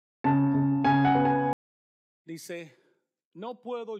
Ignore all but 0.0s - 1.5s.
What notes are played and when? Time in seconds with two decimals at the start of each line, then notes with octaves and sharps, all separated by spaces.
0.24 C#3 A5
0.54 C#3
0.84 C#3 G#5
1.05 F#5
1.15 B3
1.25 G#5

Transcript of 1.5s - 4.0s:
Dice, no puedo